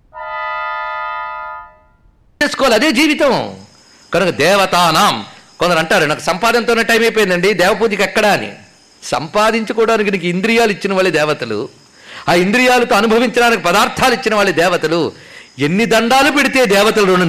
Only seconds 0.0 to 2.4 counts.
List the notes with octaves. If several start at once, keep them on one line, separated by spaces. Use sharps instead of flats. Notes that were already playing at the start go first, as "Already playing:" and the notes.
D#5 F5 A5 B5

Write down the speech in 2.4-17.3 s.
చేసుకోవాలి అదే జీవితం. కనుక దేవతానాం కొందరు అంటారు నాకు సంపాదనతోనే టైం అయిపోయిందండి దేవపూజకి ఎక్కడా అని. సంపాదించుకోవడానికి నీకు ఇంద్రియాలు ఇచ్చిన వాళ్ళే దేవతలు. ఆ ఇంద్రియాలతో అనుభవించడానికి పదార్థాలు ఇచ్చిన వాళ్ళే దేవతలు ఎన్ని దండాలు పెడితే దేవతల రుణం